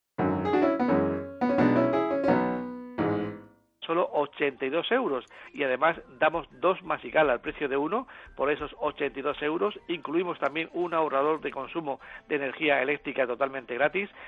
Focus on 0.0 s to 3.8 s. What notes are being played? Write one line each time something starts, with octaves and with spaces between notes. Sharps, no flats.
G#1 F#2 D3 F#3
G#4
D4 F#4
C#4 E4
B3
F#2 E3 G#3 C#4
B3
C#4
B1 B2 G#3 B3 D4
C#4 E4
E4 G#4
C#4
C#4
B1 B2 F#3 B3
A1 G#2 G#3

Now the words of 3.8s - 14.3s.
solo 82 euros, y además damos dos Masical al precio de uno. Por esos 82 euros, incluimos también un ahorrador de consumo de energía eléctrica totalmente gratis,